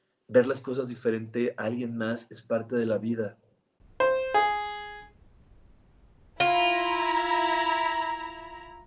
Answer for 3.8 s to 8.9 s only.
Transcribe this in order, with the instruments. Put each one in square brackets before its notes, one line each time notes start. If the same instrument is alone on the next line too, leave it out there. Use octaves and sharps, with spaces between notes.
[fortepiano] C5
G#4
[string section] E4 A#5 [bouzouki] F4